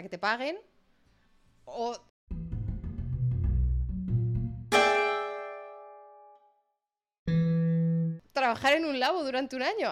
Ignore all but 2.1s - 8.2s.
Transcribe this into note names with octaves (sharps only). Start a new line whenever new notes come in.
E3
G#2
G#3
D#2
C3
B2
F2
B1
F#3
A#2
A#3
G#4 D5 E5 G5
E3